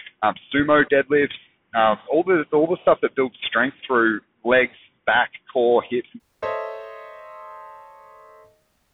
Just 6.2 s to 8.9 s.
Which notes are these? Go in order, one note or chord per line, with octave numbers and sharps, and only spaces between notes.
A4 C5 C#5 D#5 E5